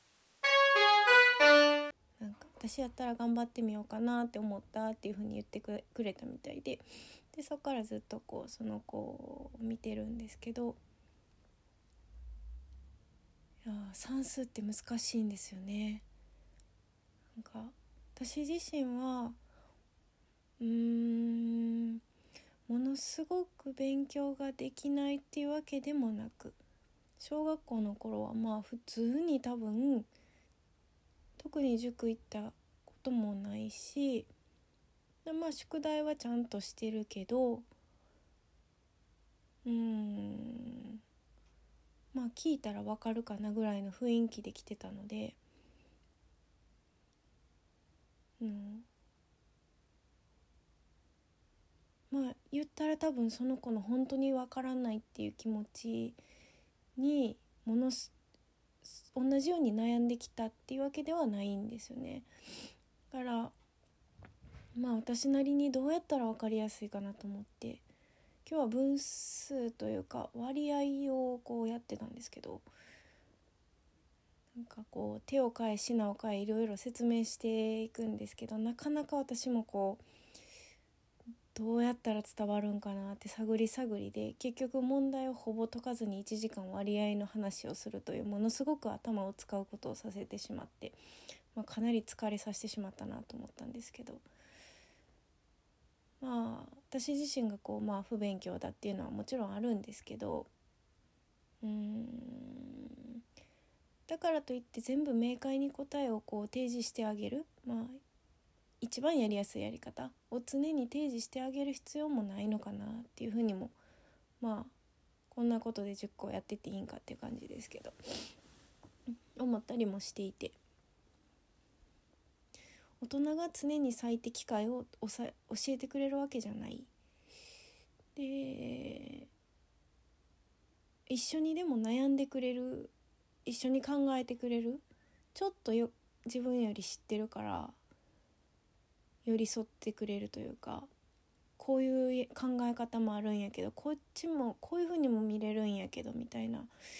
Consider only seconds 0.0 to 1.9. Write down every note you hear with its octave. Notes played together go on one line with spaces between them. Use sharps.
C#5
G#4
B4
D4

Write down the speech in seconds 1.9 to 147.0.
なんか私やったら頑張ってみようかなって思ったっていうふうに言ってくれたみたいででそこからずっとこうその子を見てるんですけどいや算数って難しいんですよね。なんか私自身はうーんものすごく勉強ができないっていうわけでもなく小学校の頃はまあ普通に多分特に塾行ったこともないしまあ宿題はちゃんとしてるけどうんまあ聞いたらわかるかなぐらいの雰囲気で来てたのでうん。まあ言ったら多分その子の本当にわからないっていう気持ちにものす同じように悩んできたっていうわけではないんですよね。だからまあ私なりにどうやったら分かりやすいかなと思って今日は分数というか割合をこうやってたんですけどなんかこう手を変え品を変えいろいろ説明していくんですけどなかなか私もこう どうやったら伝わるんかなって探り探りで結局問題をほぼ解かずに1時間割合の話をするというものすごく頭を使うことをさせてしまって、まあ、かなり疲れさせてしまったなと思ったんですけど。まあ私自身がこう、まあ、不勉強だっていうのはもちろんあるんですけど。うーん。だからといって全部明快に答えをこう提示してあげる。まあ一番やりやすいやり方を常に提示してあげる必要もないのかなっていうふうにもまあ こんなことで10個やってていいんかっていう感じですけど 思ったりもしていて大人が常に最適解を教えてくれるわけじゃない。で一緒にでも悩んでくれる一緒に考えてくれるちょっとよ自分より知ってるから寄り添ってくれるというかこういう考え方もあるんやけどこっちもこういう風にも見れるんやけどみたいな